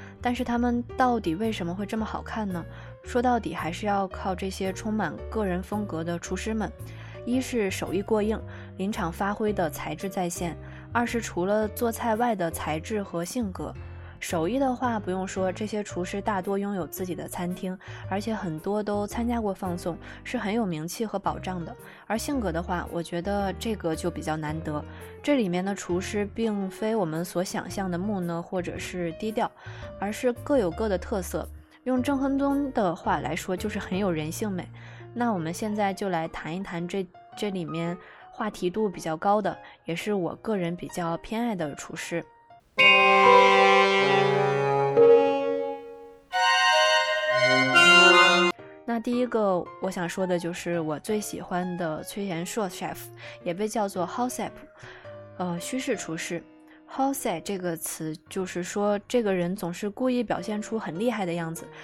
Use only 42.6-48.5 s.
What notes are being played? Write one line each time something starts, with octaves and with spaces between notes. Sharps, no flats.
G3 C5 C#7 D#7 F7
B4 B5
C#3
C#4 A#4
C5 F#5 A#5 F#6
D#5
C3 F#5 C6
F3 F#3 F4 F6 F#6
F4 F5 D#6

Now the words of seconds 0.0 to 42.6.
但是他们到底为什么会这么好看呢？说到底还是要靠这些充满个人风格的厨师们，一是手艺过硬，临场发挥的才智在线；二是除了做菜外的才智和性格。手艺的话，不用说，这些厨师大多拥有自己的餐厅，而且很多都参加过放送，是很有名气和保障的。而性格的话，我觉得这个就比较难得。这里面的厨师并非我们所想象的木讷或者是低调，而是各有各的特色。用郑亨东的话来说，就是很有人性美。那我们现在就来谈一谈这这里面话题度比较高的，也是我个人比较偏爱的厨师。